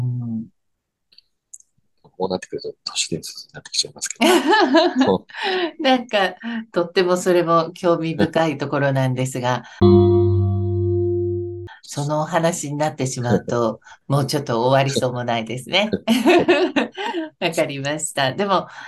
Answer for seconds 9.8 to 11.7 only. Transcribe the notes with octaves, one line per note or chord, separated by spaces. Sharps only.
G2 F4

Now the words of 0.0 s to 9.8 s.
ん。こうなってくると都市伝説になってきちゃいますけど。そなんか、とってもそれも興味深いところなんですが、